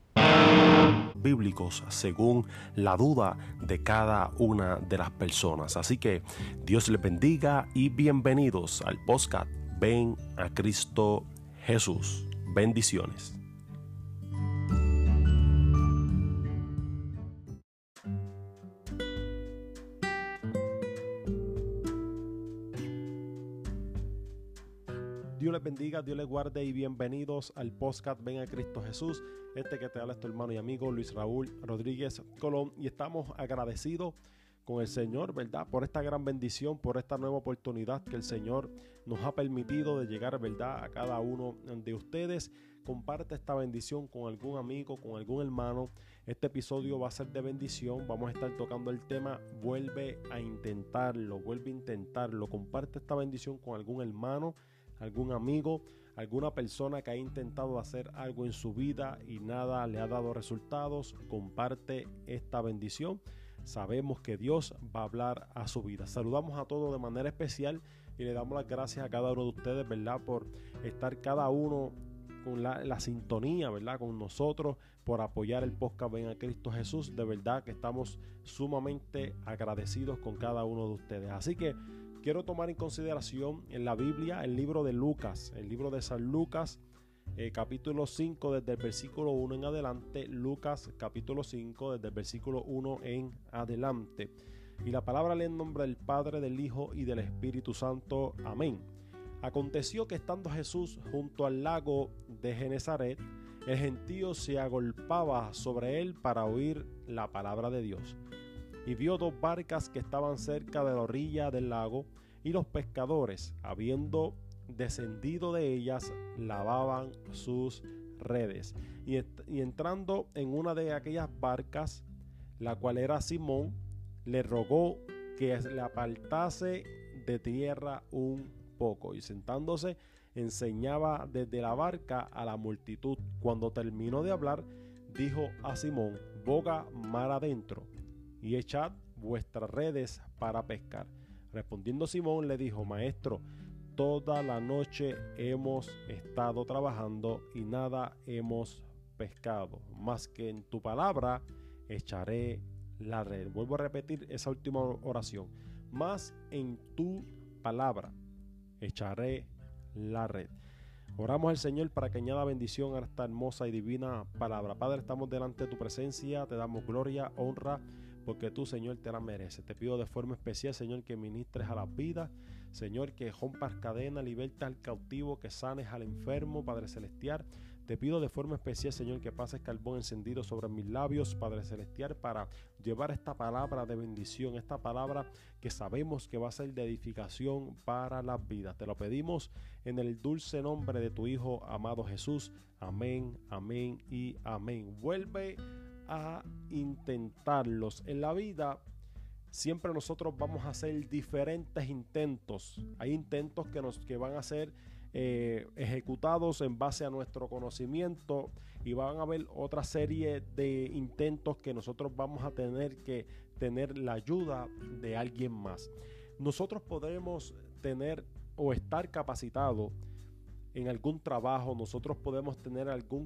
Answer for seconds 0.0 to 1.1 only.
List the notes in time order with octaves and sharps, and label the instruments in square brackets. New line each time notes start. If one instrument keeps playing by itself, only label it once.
[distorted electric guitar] A2 D#3